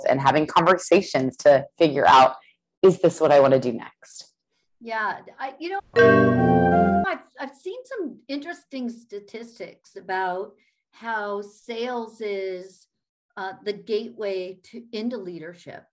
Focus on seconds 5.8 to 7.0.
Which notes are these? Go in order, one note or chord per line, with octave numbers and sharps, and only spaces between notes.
G2 B2 A#4 E5 C#6 G6
F2 G5
G3 F5